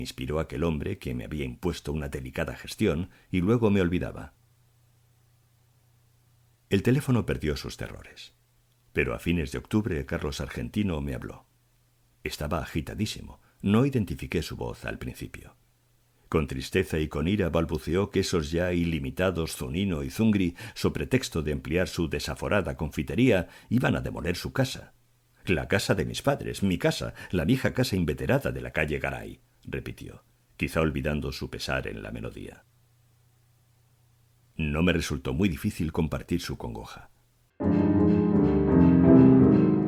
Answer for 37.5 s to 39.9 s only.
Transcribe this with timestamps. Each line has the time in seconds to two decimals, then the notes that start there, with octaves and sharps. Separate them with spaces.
37.60 G2 D3 F3 G#3 D4
37.78 D#4
37.96 G#2 F3 G#3
38.32 D2 D3 G3
38.67 F2 C3 D#3 D#4
39.03 C2 C3 E3 G#3 E4
39.40 G#2 D#3 F#3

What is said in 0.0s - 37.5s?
inspiró aquel hombre que me había impuesto una delicada gestión y luego me olvidaba. El teléfono perdió sus terrores. Pero a fines de octubre Carlos Argentino me habló. Estaba agitadísimo. No identifiqué su voz al principio. Con tristeza y con ira balbuceó que esos ya ilimitados Zunino y Zungri, so pretexto de ampliar su desaforada confitería, iban a demoler su casa. La casa de mis padres, mi casa, la vieja casa inveterada de la calle Garay, repitió, quizá olvidando su pesar en la melodía. No me resultó muy difícil compartir su congoja.